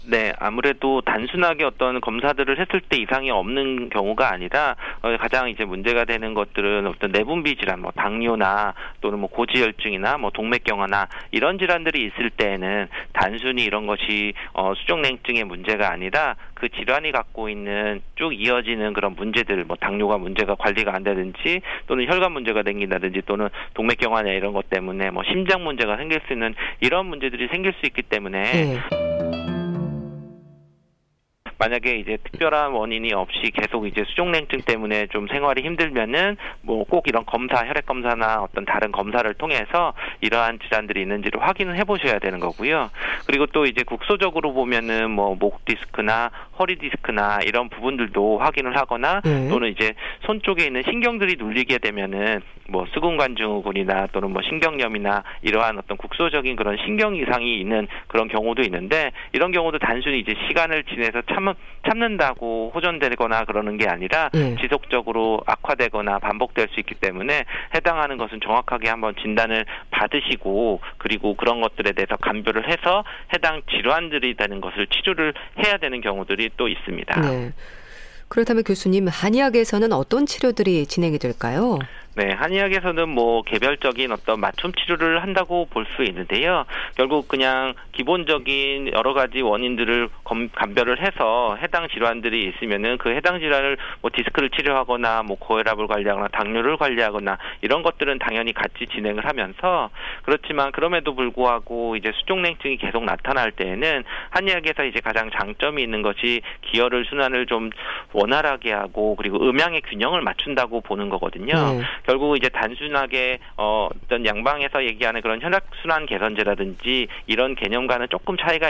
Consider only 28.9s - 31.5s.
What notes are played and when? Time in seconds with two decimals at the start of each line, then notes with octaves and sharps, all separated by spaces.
28.91 E2 D5
29.20 E2
29.33 E5
29.48 F3
29.74 D2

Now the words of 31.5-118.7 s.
만약에 이제 특별 특별한 원인이 없이 계속 이제 수족냉증 때문에 좀 생활이 힘들면은 뭐 꼭 이런 검사, 혈액 검사나 어떤 다른 검사를 통해서 이러한 질환들이 있는지를 확인을 해보셔야 되는 거고요. 그리고 또 이제 국소적으로 보면은 뭐 목 디스크나 허리 디스크나 이런 부분들도 확인을 하거나 네. 또는 이제 손 쪽에 있는 신경들이 눌리게 되면은 뭐 수근관 증후군이나 또는 뭐 신경염이나 이러한 어떤 국소적인 그런 신경 이상이 있는 그런 경우도 있는데 이런 경우도 단순히 이제 시간을 지내서 참 참는다고 호전되거나 그러는 게 아니라 네. 지속적으로 악화되거나 반복될 수 있기 때문에 해당하는 것은 정확하게 한번 진단을 받으시고 그리고 그런 것들에 대해서 감별을 해서 해당 질환들이 되는 것을 치료를 해야 되는 경우들이 또 있습니다. 네. 그렇다면 교수님 한의학에서는 어떤 치료들이 진행이 될까요? 네, 한의학에서는 뭐 개별적인 어떤 맞춤 치료를 한다고 볼 수 있는데요. 결국 그냥 기본적인 여러 가지 원인들을 검, 감별을 해서 해당 질환들이 있으면은 그 해당 질환을 뭐 디스크를 치료하거나 뭐 고혈압을 관리하거나 당뇨를 관리하거나 이런 것들은 당연히 같이 진행을 하면서 그렇지만 그럼에도 불구하고 이제 수족냉증이 계속 나타날 때에는 한의학에서 이제 가장 장점이 있는 것이 기혈을 순환을 좀 원활하게 하고 그리고 음양의 균형을 맞춘다고 보는 거거든요. 네. 결국 이제 단순하게 어, 어떤 양방에서 얘기하는 그런 혈액 순환 개선제라든지 이런 개념과는 조금 차이가